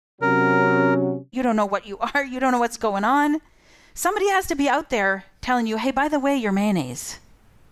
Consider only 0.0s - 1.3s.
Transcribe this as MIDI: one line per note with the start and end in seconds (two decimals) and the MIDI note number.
0.22 1.15 48
0.22 1.15 54
0.22 1.15 61
0.22 0.94 70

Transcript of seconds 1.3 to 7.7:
You don't know what you are. You don't know what's going on. Somebody has to be out there telling you, "Hey, by the way, you're mayonnaise."